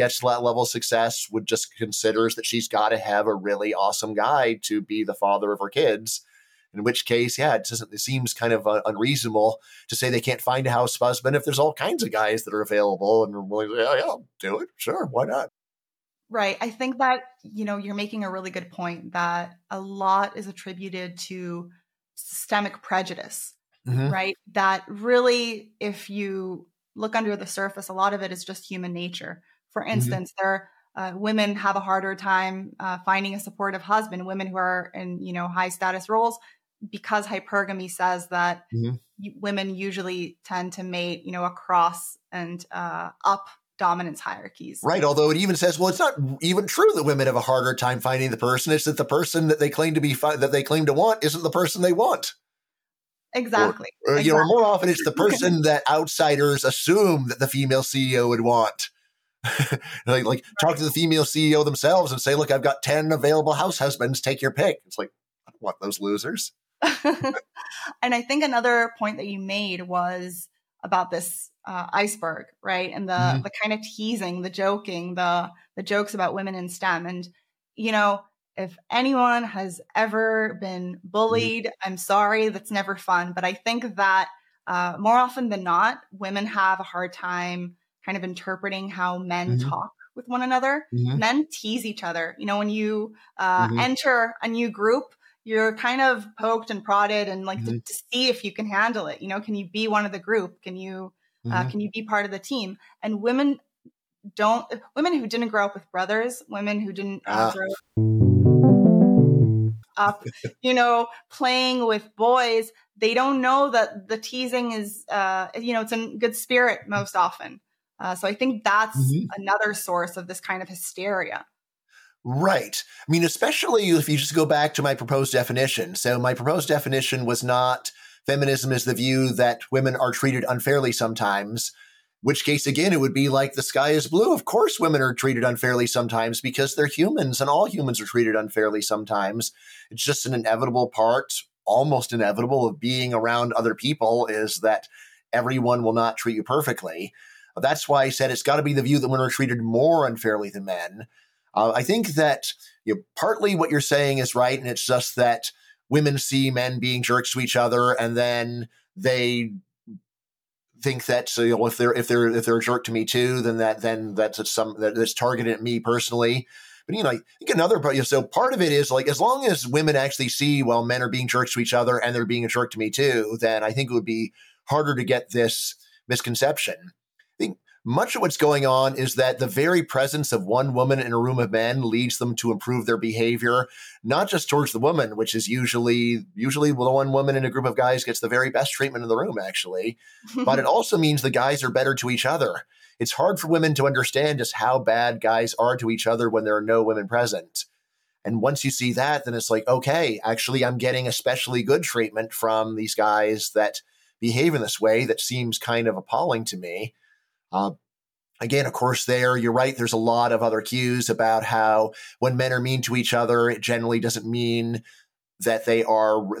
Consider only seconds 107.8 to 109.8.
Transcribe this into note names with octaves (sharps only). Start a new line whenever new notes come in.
A2
G2 B2
B2 D3
C4
G3 B3
F3 A3
G3 B3
B2 D3
A2